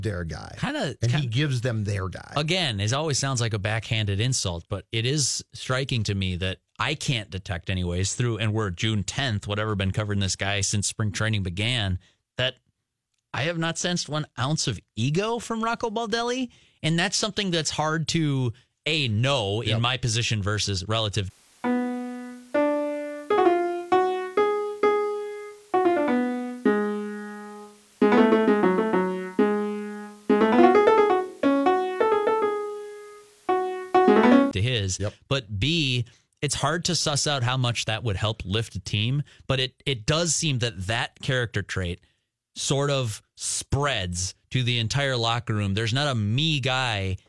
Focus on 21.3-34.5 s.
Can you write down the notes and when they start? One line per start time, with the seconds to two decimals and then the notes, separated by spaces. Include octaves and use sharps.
21.64 B3
22.54 D4
23.30 G#4
23.38 F#4
23.45 F4
23.92 F#4
24.37 G#4
24.83 G#4
25.74 F#4
25.85 F4
25.96 D4
26.08 B3
26.65 G#3
28.02 G#3
28.12 B3
28.17 A3
28.32 A3
28.47 G#3
28.63 F#3
28.78 A3
28.93 F#3
29.39 G#3
30.29 G#3
30.41 A3
30.52 B3
30.58 F4
30.63 F#4
30.75 G#4
30.87 A4
30.98 G#4
31.10 F#4
31.43 C#4
31.66 F#4
32.00 A4
32.12 G#4
32.27 A4
32.42 G#4
33.49 F#4
33.94 F#4
34.08 G#3
34.16 A3
34.23 B3
34.32 C#4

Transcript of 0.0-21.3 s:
their guy, Kinda- and he kinda- gives them their guy. Again, it always sounds like a backhanded insult, but it is striking to me that I can't detect, anyways, through, and we're June 10th, whatever, been covering this guy since spring training began, that I have not sensed one ounce of ego from Rocco Baldelli. And that's something that's hard to, A, know in my position versus relative